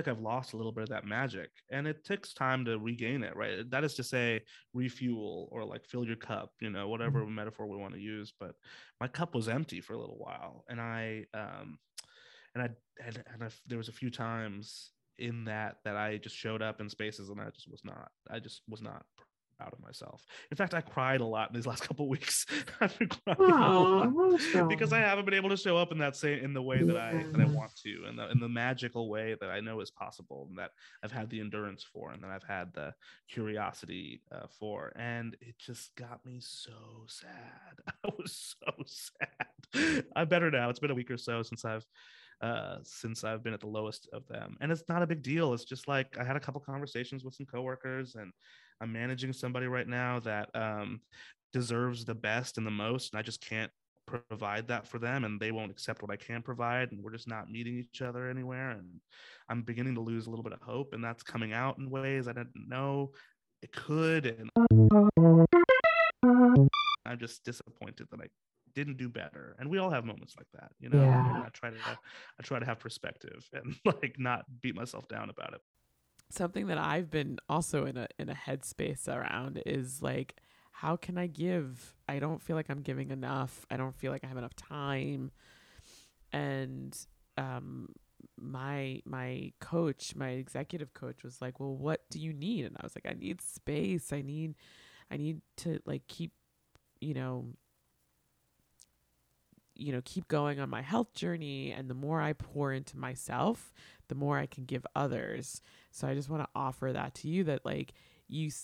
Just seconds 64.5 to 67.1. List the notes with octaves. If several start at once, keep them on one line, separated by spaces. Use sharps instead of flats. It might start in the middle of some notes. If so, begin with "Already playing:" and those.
A#3
A2
G#3
E3
F4
C5
E5
B3
C#3
D6